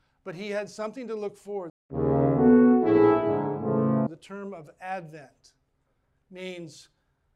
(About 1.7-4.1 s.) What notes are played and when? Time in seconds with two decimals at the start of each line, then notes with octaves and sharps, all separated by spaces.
1.91 D#2 C#3
2.36 B3 F#4 A4
2.82 A#1 A2 E4 G#4
3.25 G#2 D3
3.61 A2 C#3 E3 F3 A3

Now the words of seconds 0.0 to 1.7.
But he had something to look for.